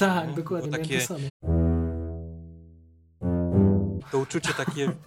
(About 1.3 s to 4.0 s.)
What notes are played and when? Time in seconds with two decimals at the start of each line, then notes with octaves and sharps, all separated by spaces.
1.45 E2
3.22 F2
3.51 E2 G2